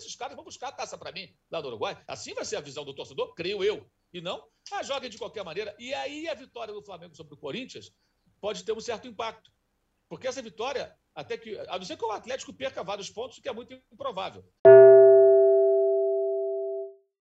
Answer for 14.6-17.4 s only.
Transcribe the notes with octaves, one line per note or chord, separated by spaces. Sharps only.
G4 E5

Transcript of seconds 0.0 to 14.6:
esses caras vão buscar a taça para mim lá no Uruguai. Assim vai ser a visão do torcedor, creio eu. E não, ah, joguem de qualquer maneira. E aí a vitória do Flamengo sobre o Corinthians pode ter um certo impacto. Porque essa vitória, até que. A não ser que o Atlético perca vários pontos, o que é muito improvável.